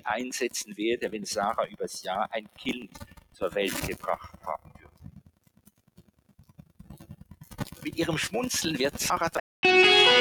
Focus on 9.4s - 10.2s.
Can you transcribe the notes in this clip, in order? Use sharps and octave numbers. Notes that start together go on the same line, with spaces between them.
F#4
G#4
B3 B4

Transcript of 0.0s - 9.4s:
einsetzen werde, wenn Sarah übers Jahr ein Kind zur Welt gebracht haben würde. Mit ihrem Schmunzeln wird Sarah zu